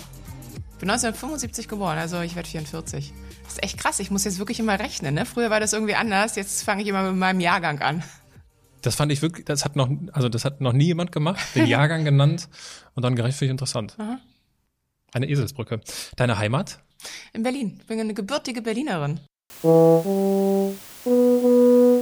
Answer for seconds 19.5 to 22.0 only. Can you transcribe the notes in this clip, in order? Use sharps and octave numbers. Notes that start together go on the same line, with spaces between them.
E3
G3
B3
B3